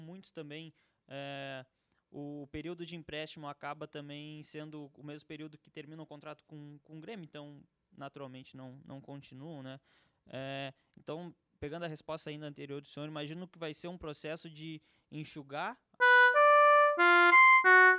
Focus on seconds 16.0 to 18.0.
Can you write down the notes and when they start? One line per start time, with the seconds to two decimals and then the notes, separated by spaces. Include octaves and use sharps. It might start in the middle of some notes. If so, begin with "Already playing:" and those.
16.01 B4
16.36 D5
16.99 F4
17.32 C6
17.65 F#4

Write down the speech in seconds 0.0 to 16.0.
muitos também. É, o período de empréstimo acaba também sendo o mesmo período que termina o contrato com, com o Grêmio, então naturalmente não, não continuam, né? É, então pegando a resposta ainda anterior do senhor, imagino que vai ser um processo de enxugar,